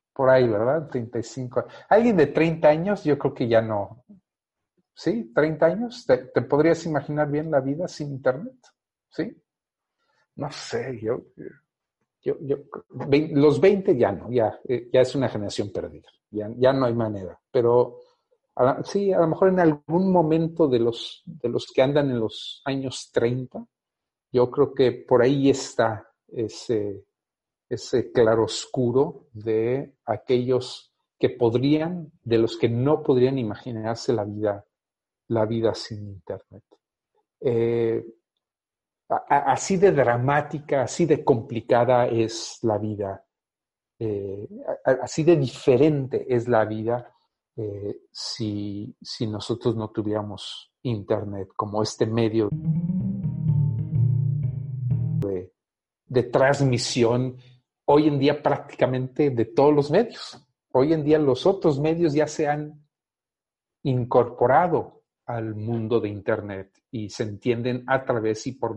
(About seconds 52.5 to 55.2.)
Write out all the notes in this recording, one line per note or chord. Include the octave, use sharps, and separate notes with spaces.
D#3
E3
F3
F#3
B2 G3
D#3
A2 D3
D#3
A#2 D3
B2
A#2 D#3